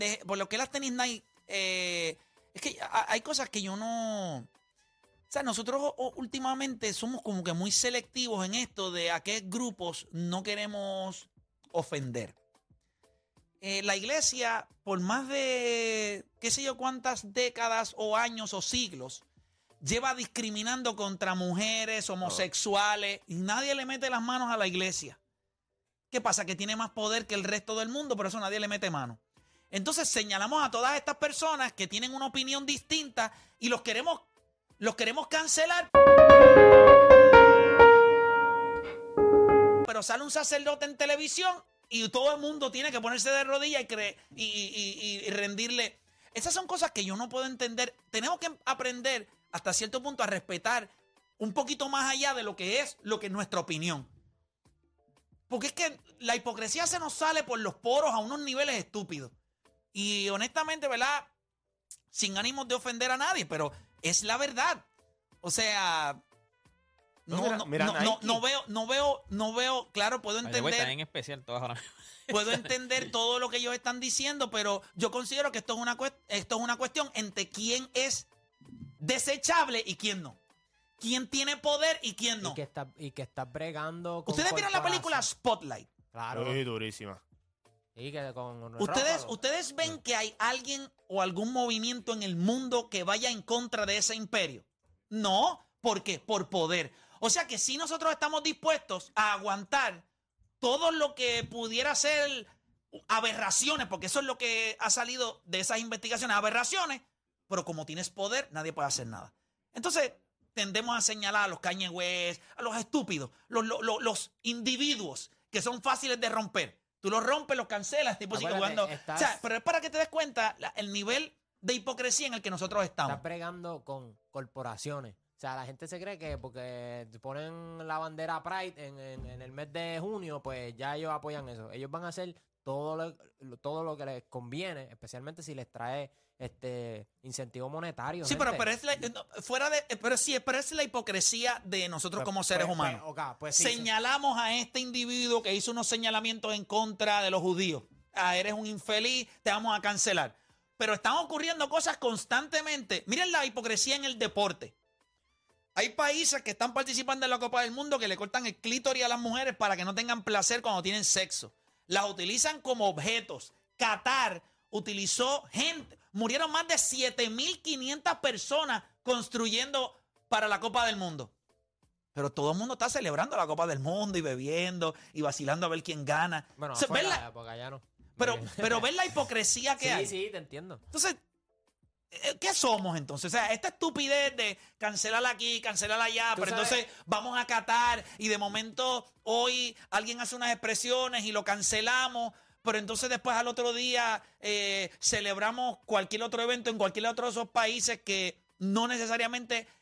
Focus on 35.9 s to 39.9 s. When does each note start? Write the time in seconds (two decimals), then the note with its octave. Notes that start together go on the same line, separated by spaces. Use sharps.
35.95 C#5
36.07 C#5
36.18 D#5
36.30 C#5
36.41 C5
36.56 G#4
36.72 C5
36.87 C#5
37.10 C5
37.33 A#4
37.79 A#4
39.17 G#4
39.33 G#4
39.49 G#4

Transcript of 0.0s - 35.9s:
de, por lo que las tenis Nike eh, es que ha- hay cosas que yo no o sea, nosotros últimamente somos como que muy selectivos en esto de a qué grupos no queremos ofender. Eh, la iglesia, por más de qué sé yo cuántas décadas o años o siglos, lleva discriminando contra mujeres, homosexuales, y nadie le mete las manos a la iglesia. ¿Qué pasa? Que tiene más poder que el resto del mundo, por eso nadie le mete mano. Entonces señalamos a todas estas personas que tienen una opinión distinta y los queremos, los queremos cancelar,